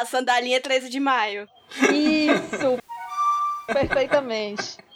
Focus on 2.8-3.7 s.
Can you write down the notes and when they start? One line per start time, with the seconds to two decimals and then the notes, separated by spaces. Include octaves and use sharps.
2.90 A#5
2.99 F#5
3.07 D6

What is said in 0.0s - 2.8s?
sandalinha 13 de maio. Isso,